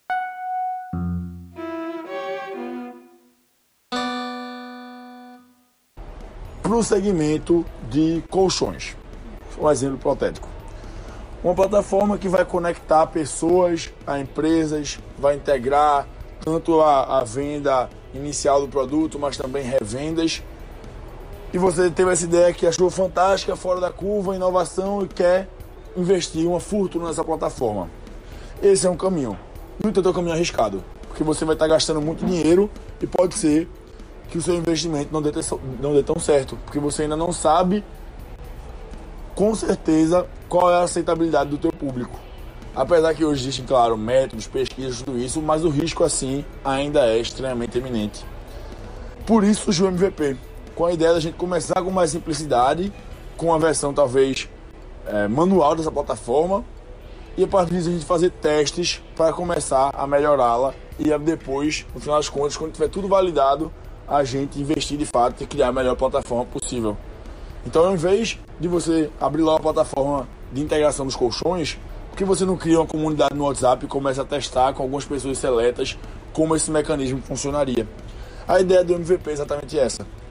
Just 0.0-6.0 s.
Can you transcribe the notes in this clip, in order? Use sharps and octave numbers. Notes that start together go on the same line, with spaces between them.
F#5
F2
E4 F4
G4 C#5
B3 F4
B3 D5